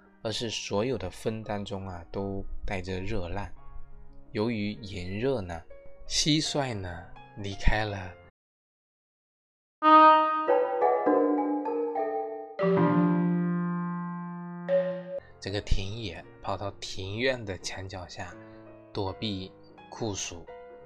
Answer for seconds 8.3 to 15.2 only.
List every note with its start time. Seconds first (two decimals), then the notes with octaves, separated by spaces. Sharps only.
9.83 D#4
10.47 F4 B4 C#5 G5 A5 B5
10.81 G#4 B4 D#5 E5 F#5 G#5
11.06 D4 F#4 A#4 C5
11.38 G#5
11.65 A#4 A5
11.95 A4 E5 G5
12.59 F3 G4 D5
12.77 F3 D4
14.69 C#5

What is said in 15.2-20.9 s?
这个田野，跑到庭院的墙角下躲避酷暑。